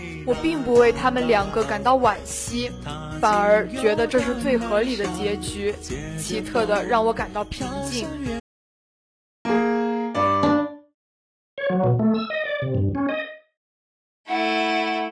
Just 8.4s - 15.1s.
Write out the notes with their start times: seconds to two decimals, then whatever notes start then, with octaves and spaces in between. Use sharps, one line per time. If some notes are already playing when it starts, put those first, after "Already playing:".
9.45 A#3 G#4
10.15 G2 D5
10.43 D4
11.58 C#5
11.70 F#3
11.84 B2
11.99 A3
12.14 E6
12.30 D#5
12.45 D5
12.62 C3
12.75 G2
12.95 C#4
13.09 D#5
14.29 A3 E4 F#5